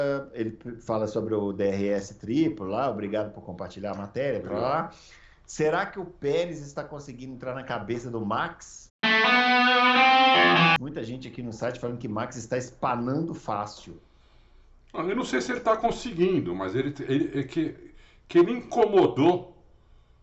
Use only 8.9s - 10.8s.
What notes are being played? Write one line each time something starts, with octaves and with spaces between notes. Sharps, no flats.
A3
B3
C4
F2
E3